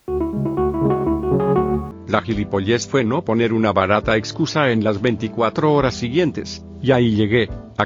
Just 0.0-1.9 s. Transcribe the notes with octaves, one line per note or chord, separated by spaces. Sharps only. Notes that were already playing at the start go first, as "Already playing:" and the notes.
D2 F#4
E4
C#3 G#3
E4
D2 F#4
E4
C#3 G#3
F#4
D2 E4
F#4
C#3 F#3
G#4
D2 F#4